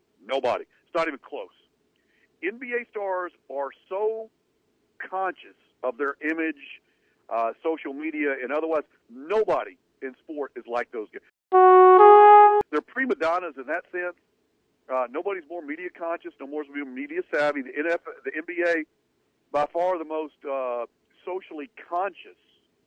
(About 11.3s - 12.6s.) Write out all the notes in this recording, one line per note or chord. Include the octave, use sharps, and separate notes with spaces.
F#4
G#4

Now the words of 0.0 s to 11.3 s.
Nobody. It's not even close. NBA stars are so conscious of their image, uh, social media, and otherwise, nobody in sport is like those guys.